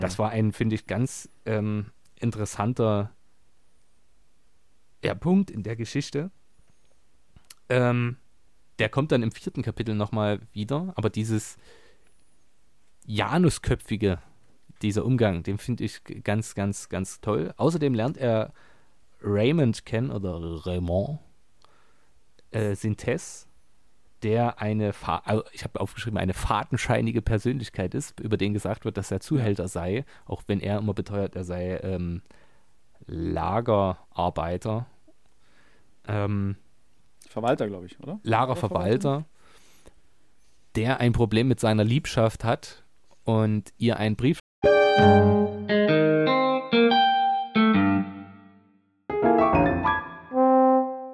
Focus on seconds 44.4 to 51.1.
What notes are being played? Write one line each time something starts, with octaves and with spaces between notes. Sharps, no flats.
G#4 D5 G5
C2 G2 G#3
G#3
D#3
C4
A#3
G5
A3
G2
G#4
A#3 E4 F4 A4 G#5
E5 G5 C#6 D6
A1 D3 C#5 F5 A#5 D#7
F2 A6
A5 B5 D6 G#6
C4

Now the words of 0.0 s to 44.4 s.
das war ein, finde ich, ganz ähm, interessanter ja, Punkt in der Geschichte. Ähm, der kommt dann im vierten Kapitel nochmal wieder, aber dieses Janusköpfige, dieser Umgang, den finde ich ganz, ganz, ganz toll. Außerdem lernt er Raymond kennen oder Raymond äh, Sintes, der eine, Fa ich habe aufgeschrieben, eine fadenscheinige Persönlichkeit ist, über den gesagt wird, dass er Zuhälter sei, auch wenn er immer beteuert, er sei ähm, Lagerarbeiter. Ähm, Verwalter, glaube ich, oder? Lagerverwalter, der ein Problem mit seiner Liebschaft hat und ihr einen Brief